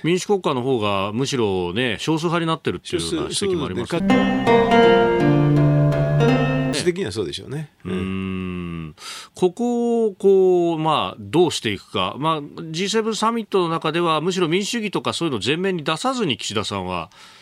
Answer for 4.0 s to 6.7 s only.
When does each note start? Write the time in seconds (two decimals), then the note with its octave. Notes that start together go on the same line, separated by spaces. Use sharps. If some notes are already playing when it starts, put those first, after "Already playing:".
Already playing: G3
4.10 C2 C4
4.47 C2 A#3
4.71 A#3
4.83 F3
5.20 D3
5.56 D2
5.92 D2
6.20 A#3
6.28 D2 C4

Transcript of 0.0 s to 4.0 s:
民主国家の方がむしろね、少数派になってるっていうような指摘もありますね。